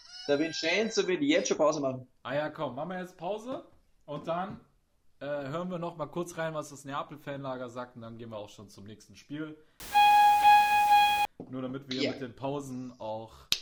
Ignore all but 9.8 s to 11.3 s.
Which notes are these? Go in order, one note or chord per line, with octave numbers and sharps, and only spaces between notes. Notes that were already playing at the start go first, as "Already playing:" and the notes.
G#5
G#5
G#5